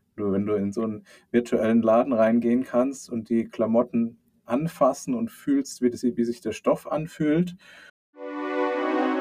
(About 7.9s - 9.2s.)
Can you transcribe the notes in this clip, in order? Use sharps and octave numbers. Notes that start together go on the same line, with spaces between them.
D4 F#4 B4
C4 D#4 F#4 C#5 D#5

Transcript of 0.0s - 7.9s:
Wenn du in so einen virtuellen Laden reingehen kannst und die Klamotten anfassen und fühlst, wie, das, wie sich der Stoff anfühlt